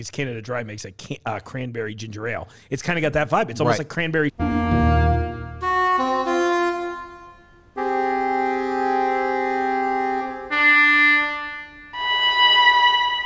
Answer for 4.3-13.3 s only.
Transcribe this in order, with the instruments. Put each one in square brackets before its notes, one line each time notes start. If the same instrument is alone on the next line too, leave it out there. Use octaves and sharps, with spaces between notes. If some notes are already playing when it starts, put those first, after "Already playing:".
[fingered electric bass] E2 D4 [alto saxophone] A#3
[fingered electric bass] D#2 A#2
[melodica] F#4
C4
F4
[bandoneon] C4 G4 G#4
[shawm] D4
[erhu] B5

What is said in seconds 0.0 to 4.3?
it's Canada Dry makes a can, uh, cranberry ginger ale. It's kind of got that vibe. It's almost Right. like cranberry